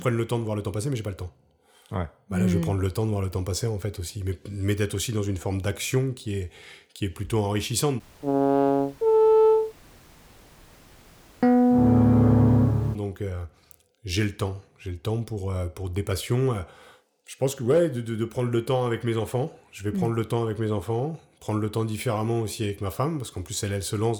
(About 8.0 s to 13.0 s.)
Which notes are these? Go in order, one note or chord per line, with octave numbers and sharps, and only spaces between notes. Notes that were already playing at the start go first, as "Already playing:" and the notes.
C#3
A4
B3
D2 A2 C#3